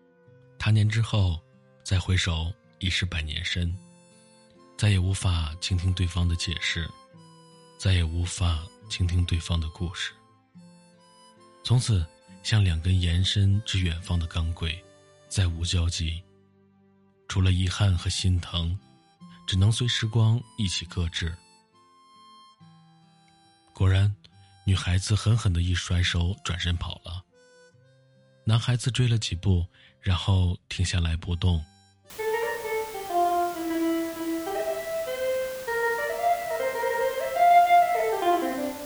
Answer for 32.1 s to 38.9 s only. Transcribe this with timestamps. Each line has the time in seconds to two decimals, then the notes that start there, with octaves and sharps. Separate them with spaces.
32.19 A4
32.34 A#4
32.43 D5
32.64 A4
32.94 G4
33.10 F4
33.25 F4
33.55 E4
33.70 E4
34.16 E4
34.47 G4
34.56 E5
34.67 E5
35.07 C5
35.68 A#4
35.83 A#4
35.98 D5
36.10 E5
36.19 F5
36.29 E5
36.51 A#4
36.60 C5
36.75 A#4
36.83 C5
36.90 A#4
37.00 C5
37.11 C5
37.20 E5
37.36 F5
37.51 F5
37.66 F5
37.82 E5
37.96 A4
38.12 G4
38.22 F4
38.33 E4
38.42 C4
38.58 D4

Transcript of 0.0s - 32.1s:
他年之后，再回首已是百年身，再也无法倾听对方的解释，再也无法倾听对方的故事。从此，像两根延伸至远方的钢轨，再无交集。除了遗憾和心疼，只能随时光一起搁置。果然，女孩子狠狠的一甩手，转身跑了。男孩子追了几步。然后停下来不动，